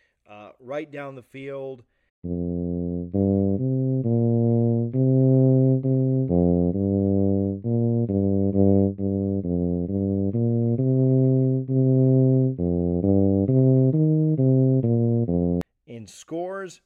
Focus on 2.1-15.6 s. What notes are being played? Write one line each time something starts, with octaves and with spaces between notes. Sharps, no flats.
F2
G2
C3
A#2
C3
C3
F2
G2
A#2
G2
G2
G2
F2
G2
A#2
C3
C3
F2
G2
C3
D#3
C3
A#2
F2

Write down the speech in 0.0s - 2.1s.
uh, right down the field